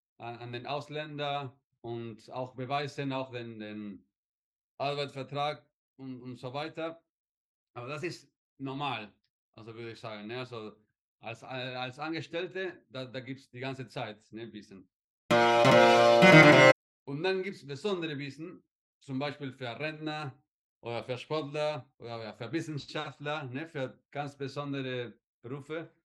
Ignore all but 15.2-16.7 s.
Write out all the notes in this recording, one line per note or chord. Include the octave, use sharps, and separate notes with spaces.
A#2
C3
A#2
F#3
D#3
D3
C3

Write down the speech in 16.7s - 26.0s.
Und dann gibt es besondere Wissen, zum Beispiel für Rentner oder für Sportler oder für Wissenschaftler, ne, für ganz besondere Berufe.